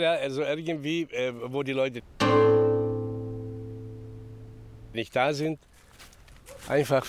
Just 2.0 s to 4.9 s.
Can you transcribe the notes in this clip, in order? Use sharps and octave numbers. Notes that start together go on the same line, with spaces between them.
A2 C4 D4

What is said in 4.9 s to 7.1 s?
nicht da sind, einfach